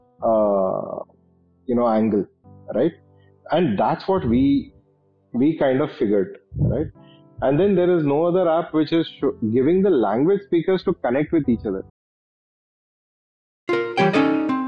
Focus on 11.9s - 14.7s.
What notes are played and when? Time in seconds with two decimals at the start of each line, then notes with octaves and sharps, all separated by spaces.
13.69 F4 A#4
13.97 E3 G3 G4 C#5 G5
14.13 C#4 D#4 A4 D5 D#5
14.49 C4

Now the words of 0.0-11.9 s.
uh, you know, angle, right? And that's what we we kind of figured, right? And then there is no other app which is giving the language speakers to connect with each other.